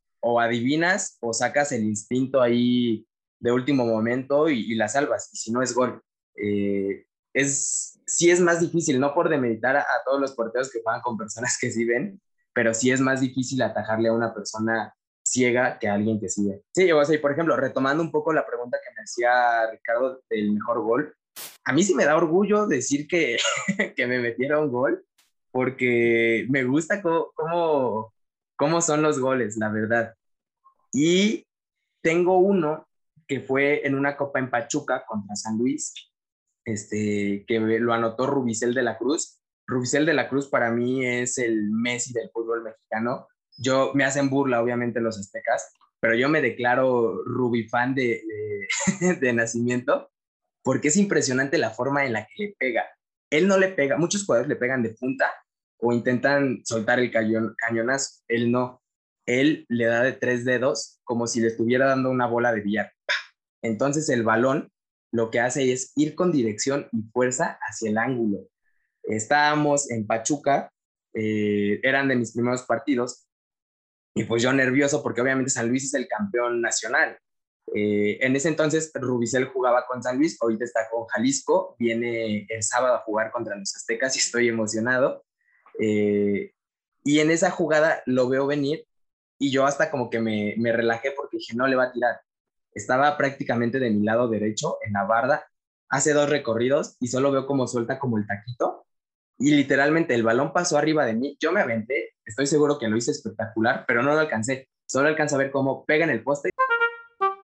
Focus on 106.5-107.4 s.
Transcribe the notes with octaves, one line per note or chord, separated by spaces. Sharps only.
C5
A#4
A#4
G4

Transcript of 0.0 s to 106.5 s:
o adivinas o sacas el instinto ahí de último momento y, y la salvas, y si no es gol. Eh, es, sí es más difícil, no por demeditar a, todos los porteros que juegan con personas que sí ven, pero sí es más difícil atajarle a una persona ciega que a alguien que sí ve. Sí, o sea, por ejemplo, retomando un poco la pregunta que hacía Ricardo del mejor gol, a mí sí me da orgullo decir que, que me metieron gol, porque me gusta cómo, cómo, cómo son los goles, la verdad. Y tengo uno que fue en una copa en Pachuca contra San Luis, este, que lo anotó Rubicel de la Cruz. Rubicel de la Cruz para mí es el Messi del fútbol mexicano. Yo me hacen burla, obviamente, los aztecas, pero yo me declaro Rubifan de, de, nacimiento porque es impresionante la forma en la que le pega. Él no le pega, muchos jugadores le pegan de punta o intentan soltar el cañón, cañonazo. Él no. Él le da de tres dedos como si le estuviera dando una bola de billar. Entonces el balón lo que hace es ir con dirección y fuerza hacia el ángulo. Estábamos en Pachuca, eh, eran de mis primeros partidos, y pues yo nervioso porque obviamente San Luis es el campeón nacional. Eh, en ese entonces Rubicel jugaba con San Luis, ahorita está con Jalisco, viene el sábado a jugar contra los aztecas y estoy emocionado. Eh, y en esa jugada lo veo venir y yo hasta como que me, me relajé porque dije, no le va a tirar estaba prácticamente de mi lado derecho en la barda, hace dos recorridos y solo veo como suelta como el taquito y literalmente el balón pasó arriba de mí, yo me aventé, estoy seguro que lo hice espectacular, pero no lo alcancé, solo alcanzo a ver cómo pega en el poste